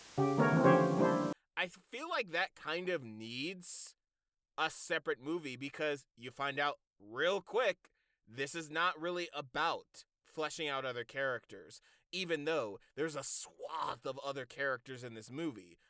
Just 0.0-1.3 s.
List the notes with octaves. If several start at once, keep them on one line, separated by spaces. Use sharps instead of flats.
C#3 G4
D#3 A3 B3 A#4 C#5
E3 C4
D3 F3 C#4 G4 C5 C#5
G3 A#3 D4 E4 C5